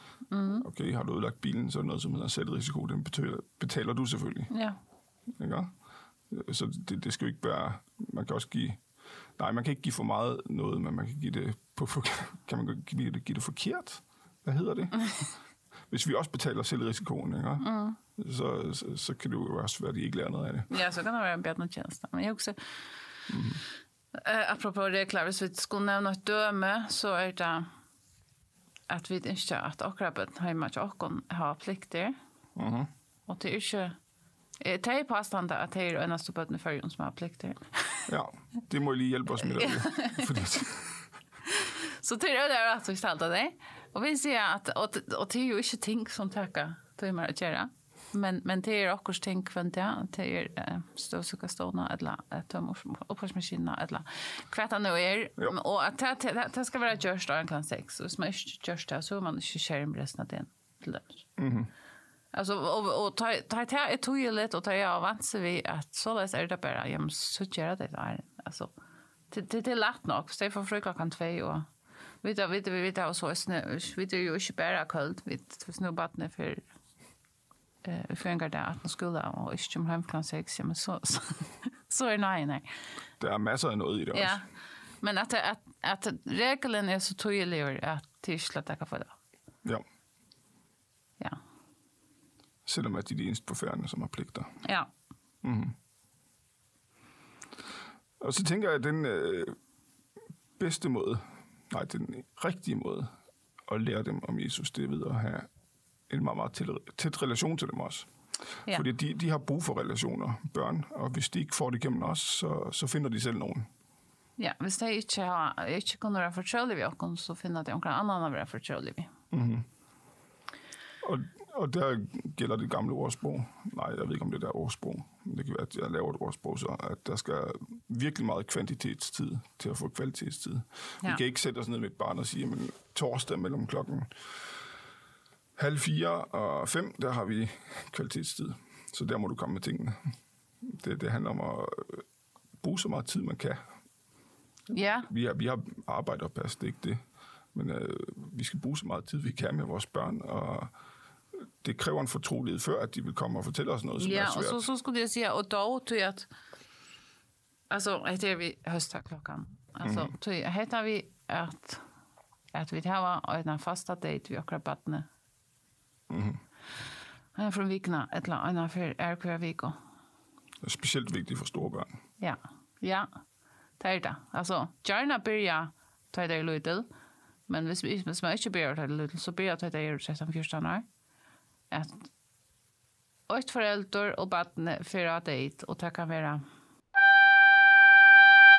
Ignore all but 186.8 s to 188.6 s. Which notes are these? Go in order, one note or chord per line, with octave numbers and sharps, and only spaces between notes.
G5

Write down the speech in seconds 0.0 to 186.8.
Mm. Okay, har du ødelagt bilen, så er det noget, som hedder selvrisiko. Den betaler, betaler du selvfølgelig. Ja, Ikke? Så det, det skal jo ikke være... Man kan også give... Nej, man kan ikke give for meget noget, men man kan give det på... Kan man give det, give det forkert? Hvad hedder det? Hvis vi også betaler selvrisikoen, ikke? Mm. Så, så, så kan det jo også være, at de ikke lærer noget af det. ja så kan det være en bjørn tjeneste. Men jeg husker, eh, apropos regler, hvis vi skulle nevne et døme, så er det at vi ikke at akkurat bøtten hjemme til åkken har plikter, Mhm. og det er ikke... eh, Det er påstående at det er eneste bøtten i som har plikter. Ja, det må lige hjælpe os med. derude. Fordi, Så det er det rett og slett av Och vi ser att och, och det är ju inte ting som tackar timmar att göra. Men men det är också ting för ja, det är äh, stålsukastona eller äh, tömmersmaskiner eller kvarta nu är och att det, det, ska vara just då kan sex och smash just där så man inte skärm resten av den till lunch. Mhm. Alltså och och ta ta ta är toilet och ta jag avans vi att så läs är det bara jag måste göra det där alltså det det är lätt nog så för frukost kan två och vi vet vi vet vi och så är snö. Vi det är ju inte bara kallt. Vi för snöbattne för eh för en gång där att skola och inte om hem klockan 6 men så så, så är nej nej. der er masser af noget i det Ja. også. Men att att att regeln är så tydlig att det är slett att få det. Ja. Ja. Selvom at de er de eneste på færden, som har pligter. Ja. Og så tænker jeg, at den øh, bedste måde, nej, den rigtige måde at lære dem om Jesus, det er ved at have en meget, meget tæt, tæt relation til dem også. Ja. Fordi de, de har brug for relationer, børn, og hvis de ikke får det gennem os, så, så finder de selv nogen. Ja, hvis de ikke, har, ikke kunne være fortrolig ved oss, så finner de omkring annen å være fortrolig ved. Og, og der gælder det gamle ordsprog. Nej, jeg ved ikke, om det er der ordsprog. Men det kan være, at jeg laver et ordsprog, så at der skal virkelig meget kvantitetstid til at få kvalitetstid. Ja. Vi kan ikke sætte os ned med et barn og sige, men torsdag mellem klokken halv fire og fem, der har vi kvalitetstid. Så der må du komme med tingene. Det, det handler om at øh, bruge så meget tid, man kan. Ja, Vi har, vi har arbejdet og passet, det er ikke det. Men øh, vi skal bruge så meget tid, vi kan med vores børn, og det kræver en fortrolighed før, at de vil komme og fortælle os noget, som ja er og svært. så, så skulle jeg si, og tror jeg at, altså, etter vi høsta klokkan, altså, mm. jeg, heter vi at, at vi har en fasta date vi akkurat badne. Mhm. En er fra vikna, et eller annet for er hver vik. Det er specielt vigtigt for store børn. Ja, ja, det er det. Altså, gjerne byrja ta det i lydel, men hvis, vi- hvis man ikke byrja det i lydel, så byrja det i 13-14 år. at ett förälder och barn för att det och det kan vara